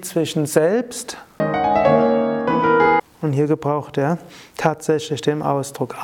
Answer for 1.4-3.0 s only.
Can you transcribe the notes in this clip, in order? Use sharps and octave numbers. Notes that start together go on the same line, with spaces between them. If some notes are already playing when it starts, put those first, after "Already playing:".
Already playing: D#3 G#3 C#4 D#5
F#5
G#5
E5
D#3 A#3 C#4 C#5
E3 B3 B4
A#4
G#4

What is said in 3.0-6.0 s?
und hier gebraucht er tatsächlich den Ausdruck